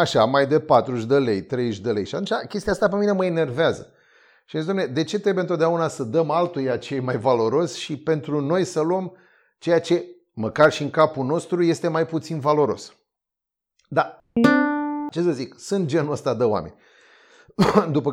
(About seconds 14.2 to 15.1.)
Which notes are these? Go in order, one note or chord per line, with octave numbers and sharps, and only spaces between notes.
A#3
C4 D4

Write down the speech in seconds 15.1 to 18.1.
ce să zic, sunt genul ăsta de oameni. După